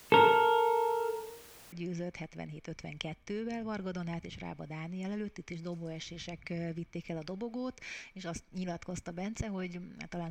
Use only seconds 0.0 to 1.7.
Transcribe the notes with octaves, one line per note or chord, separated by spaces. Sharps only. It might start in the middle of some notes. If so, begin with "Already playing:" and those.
A4 A#4